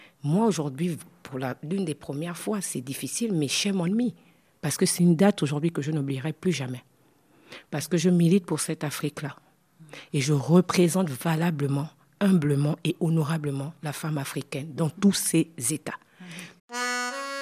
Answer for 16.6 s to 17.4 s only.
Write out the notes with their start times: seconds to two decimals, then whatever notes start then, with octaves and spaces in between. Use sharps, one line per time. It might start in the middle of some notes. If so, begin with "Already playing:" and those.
16.72 B3
17.11 C#4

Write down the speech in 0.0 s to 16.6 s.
moi aujourd'hui, pour l'une des premières fois, c'est difficile, mais chez mon ami. Parce que c'est une date aujourd'hui que je n'oublierai plus jamais. Parce que je milite pour cette Afrique-là. Et je représente valablement humblement et honorablement la femme africaine dans tous ses états.